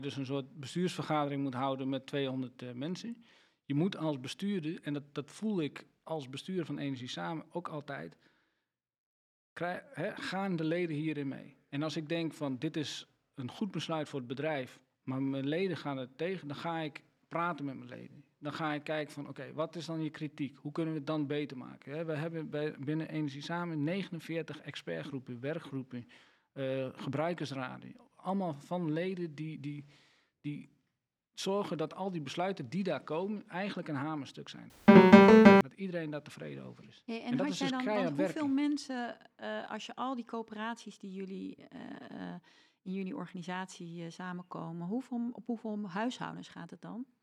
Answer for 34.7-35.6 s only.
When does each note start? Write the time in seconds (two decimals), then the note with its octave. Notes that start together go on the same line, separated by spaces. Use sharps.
34.88 G3
34.95 F#3
35.12 G3
35.28 A3
35.45 G3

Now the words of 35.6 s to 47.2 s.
Dat iedereen daar tevreden over is. Hey, en En dat is dus dan, keihard hoeveel mensen, eh, als je al die coöperaties die jullie eh, in jullie organisatie eh, samenkomen, hoeveel, op hoeveel huishoudens gaat het dan?